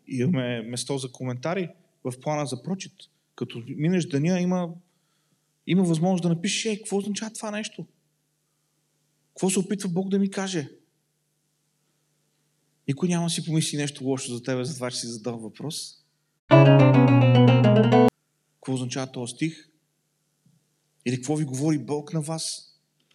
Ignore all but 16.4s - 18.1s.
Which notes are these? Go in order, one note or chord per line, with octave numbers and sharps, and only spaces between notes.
C#3 D4 E4
C#4 D#4
C3 C4 D4
B3 C#4
B2 C#4
C4
B3
A#3 C4
G#3 A#3
A3
A#3
A3 B3